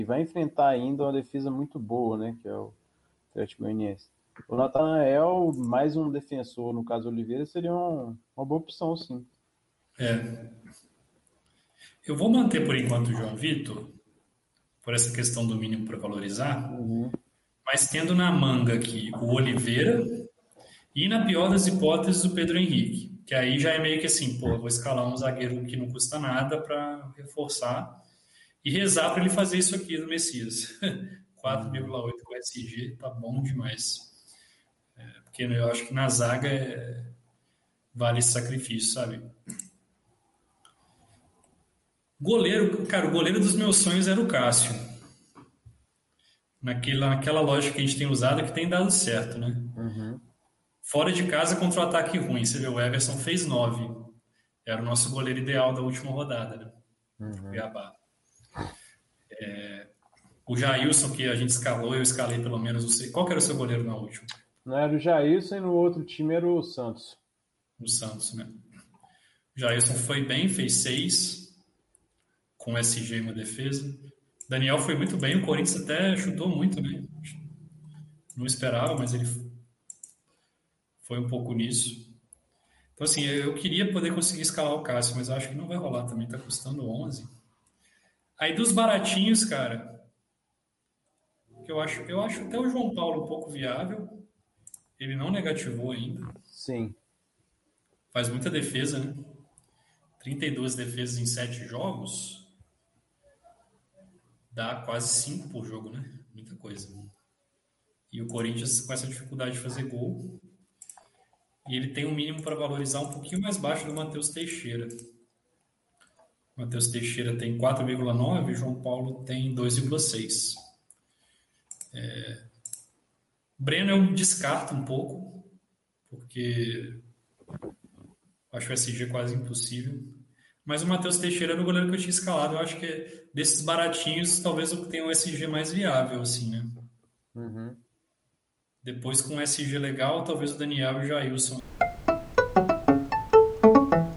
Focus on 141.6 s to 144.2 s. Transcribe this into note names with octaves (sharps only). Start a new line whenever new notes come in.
F5
E4
B4
F#3
E4
C#3
A5
A4
A3
C#4
E3